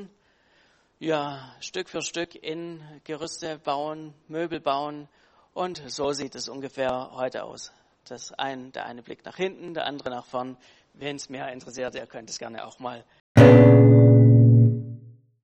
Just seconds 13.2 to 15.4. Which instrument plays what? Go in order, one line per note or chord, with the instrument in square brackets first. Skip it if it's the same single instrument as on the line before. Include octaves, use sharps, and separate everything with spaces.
[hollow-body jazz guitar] A#2 C#3 B3 D4